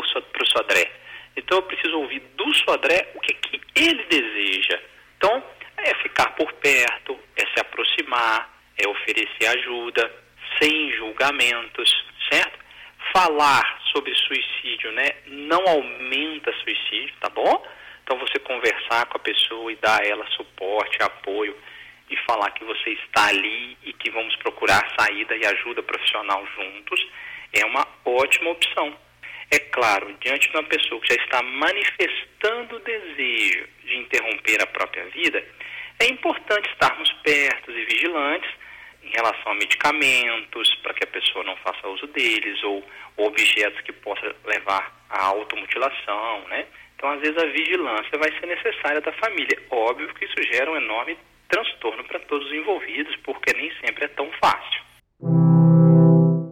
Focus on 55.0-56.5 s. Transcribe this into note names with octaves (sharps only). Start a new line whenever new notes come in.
C3 E3